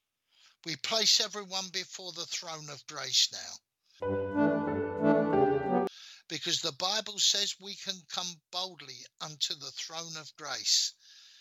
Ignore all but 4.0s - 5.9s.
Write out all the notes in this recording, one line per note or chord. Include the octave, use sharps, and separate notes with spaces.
G2 B4
E3 A3 D4
G2 A4
E3 A3 D4
C#3 G4
F#3 B3